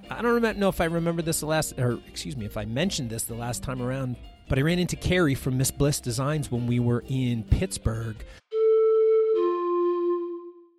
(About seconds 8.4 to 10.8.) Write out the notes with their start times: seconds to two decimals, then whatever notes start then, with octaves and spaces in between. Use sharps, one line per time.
8.52 A4
9.35 F4